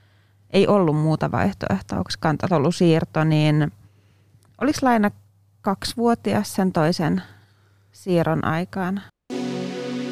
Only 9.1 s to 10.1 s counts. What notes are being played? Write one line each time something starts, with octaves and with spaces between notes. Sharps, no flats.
C#3 F#3 B3